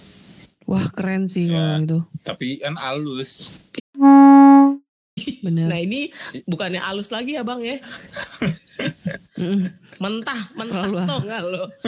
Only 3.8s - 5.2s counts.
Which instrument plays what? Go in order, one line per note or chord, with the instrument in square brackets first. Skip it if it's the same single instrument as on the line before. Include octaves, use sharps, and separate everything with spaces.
[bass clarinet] C#4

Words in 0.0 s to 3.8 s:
Wah keren sih kalau Ya. itu. Tapi kan halus.